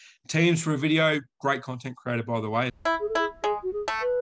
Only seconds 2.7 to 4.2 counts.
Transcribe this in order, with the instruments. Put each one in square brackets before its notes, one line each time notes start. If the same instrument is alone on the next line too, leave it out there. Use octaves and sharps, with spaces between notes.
[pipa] E4
[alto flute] G#4
A4
[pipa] E4 [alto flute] G#4
[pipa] G#3 [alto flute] G#4
[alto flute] F#4
G#4
[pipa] A3
[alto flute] B4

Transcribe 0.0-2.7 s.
teams for a video. Great content creator, by the way.